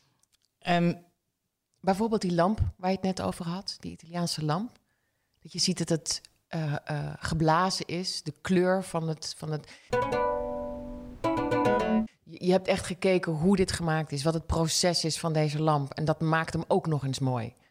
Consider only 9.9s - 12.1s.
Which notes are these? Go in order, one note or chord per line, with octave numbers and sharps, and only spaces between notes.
B3
C#4
B3 D4
C#4 E4
B3 D4
B3 D4
G#3 B3
F#3 A3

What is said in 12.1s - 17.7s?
Je hebt echt gekeken hoe dit gemaakt is, wat het proces is van deze lamp. En dat maakt hem ook nog eens mooi.